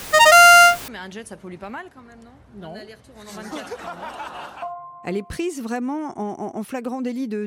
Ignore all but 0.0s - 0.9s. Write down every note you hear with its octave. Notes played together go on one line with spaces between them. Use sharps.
D#5
A#5
D#5
F5